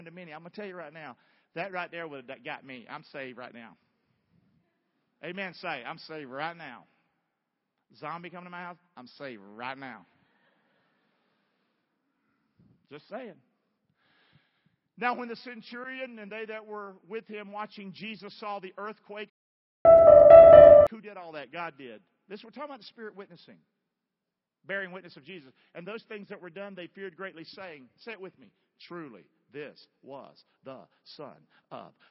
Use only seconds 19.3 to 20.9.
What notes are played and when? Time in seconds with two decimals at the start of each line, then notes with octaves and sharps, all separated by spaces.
19.85 E5
20.07 D5
20.30 E5
20.53 D5